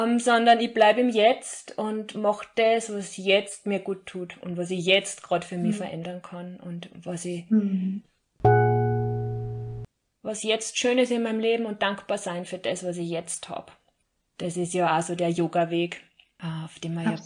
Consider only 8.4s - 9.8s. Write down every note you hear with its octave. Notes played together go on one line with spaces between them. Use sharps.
A#2 G#4 F#5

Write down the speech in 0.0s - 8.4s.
ähm, sondern ich bleibe im Jetzt und mache das, was jetzt mir gut tut und was ich jetzt gerade für mich mhm. verändern kann und was ich, mhm.